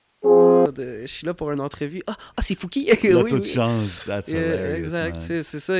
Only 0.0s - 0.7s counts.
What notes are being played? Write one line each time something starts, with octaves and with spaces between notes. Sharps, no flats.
F3 C4 G#4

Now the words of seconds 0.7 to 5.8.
je suis là pour une entrevue. Ah, ah, c'est Fouki. Là, Oui, tout oui. change. That's hilarious, exact, c'est ça.